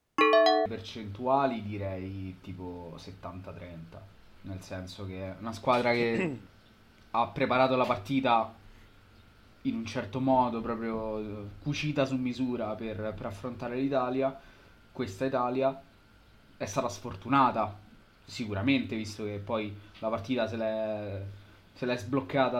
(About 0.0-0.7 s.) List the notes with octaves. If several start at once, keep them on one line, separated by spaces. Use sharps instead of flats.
D#4 A4 C#6
E5
F#5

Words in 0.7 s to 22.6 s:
percentuali direi tipo 70-30. Nel senso che è una squadra che ha preparato la partita in un certo modo, proprio cucita su misura per, per affrontare l'Italia. Questa Italia è stata sfortunata sicuramente, visto che poi la partita se l'è, se l'è sbloccata